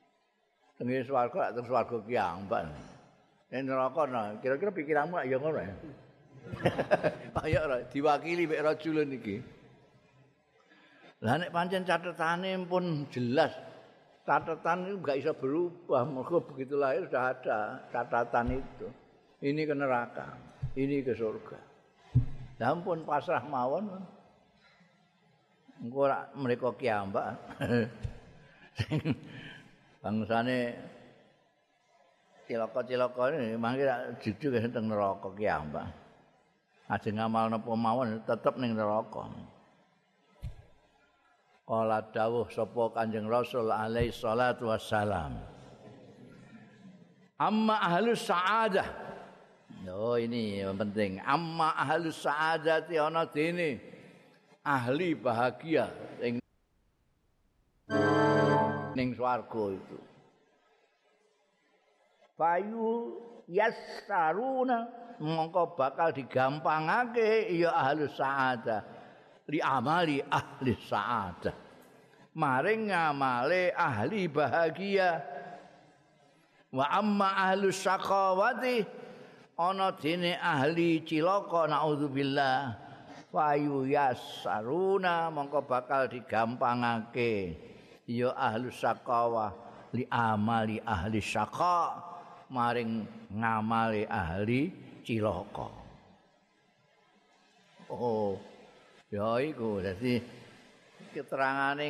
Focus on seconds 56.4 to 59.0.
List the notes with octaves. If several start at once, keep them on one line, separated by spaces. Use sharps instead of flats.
G#2 D3 A3 G6